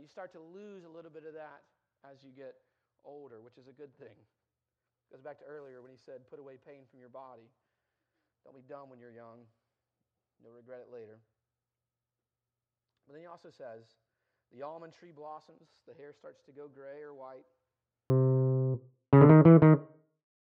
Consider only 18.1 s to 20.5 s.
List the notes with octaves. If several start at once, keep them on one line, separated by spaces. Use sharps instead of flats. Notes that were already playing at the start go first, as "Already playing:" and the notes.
Already playing: C3
C#3
D3
D#3
E3
D#3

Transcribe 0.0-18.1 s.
You start to lose a little bit of that as you get older, which is a good thing. Goes back to earlier when he said, put away pain from your body. Don't be dumb when you're young. You'll regret it later. But then he also says, the almond tree blossoms, the hair starts to go gray or white.